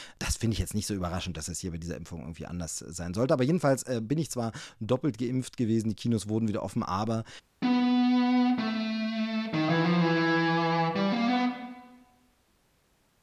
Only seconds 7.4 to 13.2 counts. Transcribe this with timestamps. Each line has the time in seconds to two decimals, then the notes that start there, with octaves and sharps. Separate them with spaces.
7.63 B3
8.58 A3
9.54 D#3
9.69 E3
9.85 F3
10.01 E3
10.96 G3
11.12 A#3
11.28 B3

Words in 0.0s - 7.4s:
Das finde ich jetzt nicht so überraschend, dass es hier bei dieser Impfung irgendwie anders sein sollte. Aber jedenfalls äh, bin ich zwar doppelt geimpft gewesen, die Kinos wurden wieder offen, aber